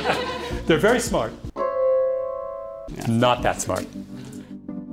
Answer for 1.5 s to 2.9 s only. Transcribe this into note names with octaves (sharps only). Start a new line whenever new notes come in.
C5 C#5 E5 C6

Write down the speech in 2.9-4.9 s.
Not that smart.